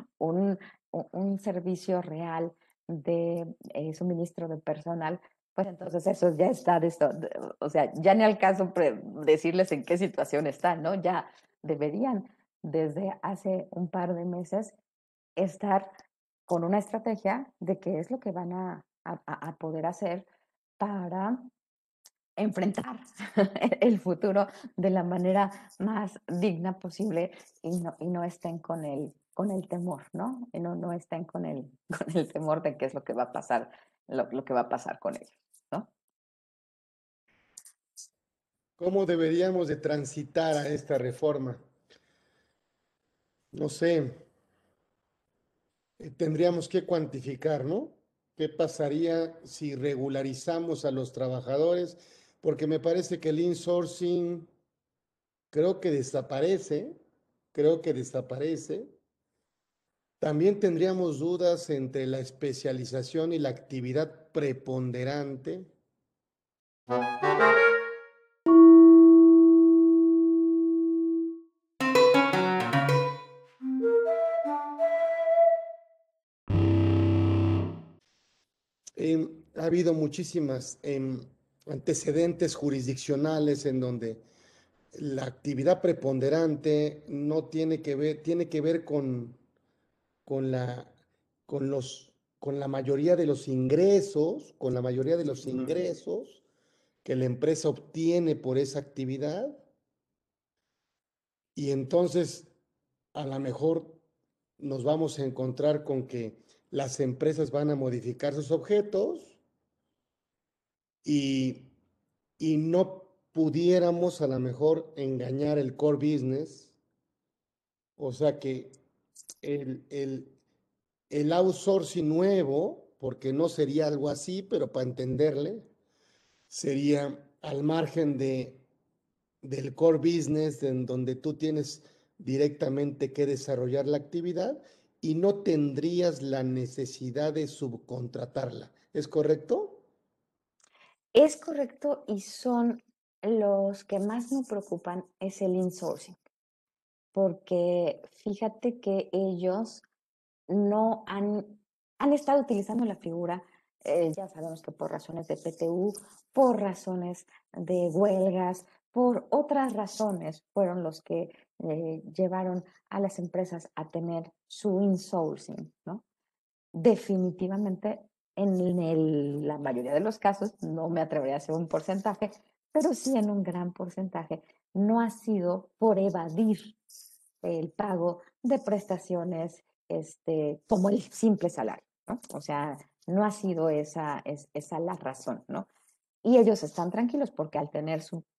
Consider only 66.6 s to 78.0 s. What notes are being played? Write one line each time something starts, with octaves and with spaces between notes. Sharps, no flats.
B2 B3
G#5
D3 F#4 G4
A3 G#4 A#4 C5
C#5
E4 C#6
C4
B4
C#4
F#3
A#2
C#3
B4
C4
A#4
E5
D4
E5
G2 E3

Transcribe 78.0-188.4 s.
Em, ha habido muchísimas em, antecedentes jurisdiccionales en donde la actividad preponderante no tiene que ver, tiene que ver con, con, la, con, los, con la mayoría de los ingresos, con la mayoría de los ingresos que la empresa obtiene por esa actividad y entonces, a lo mejor nos vamos a encontrar con que las empresas van a modificar sus objetos y, y no pudiéramos a lo mejor engañar el core business. O sea que el, el, el outsourcing nuevo, porque no sería algo así, pero para entenderle, sería al margen de del core business en donde tú tienes directamente que desarrollar la actividad y no tendrías la necesidad de subcontratarla. ¿Es correcto? Es correcto y son los que más me preocupan es el insourcing, porque fíjate que ellos no han, han estado utilizando la figura eh, ya sabemos que por razones de PTU, por razones de huelgas, por otras razones fueron los que eh, llevaron a las empresas a tener su insourcing, ¿no? Definitivamente, en la mayoría de los casos, no me atrevería a hacer un porcentaje, pero sí en un gran porcentaje, no ha sido por evadir el pago de prestaciones este, como el simple salario. O sea, no ha sido esa, esa la razón, ¿no? Y ellos están tranquilos porque al tener su